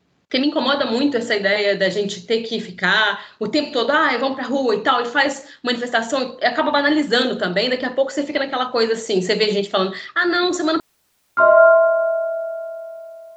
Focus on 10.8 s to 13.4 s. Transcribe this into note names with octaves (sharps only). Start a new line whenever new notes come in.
D#5 E5 C6 F6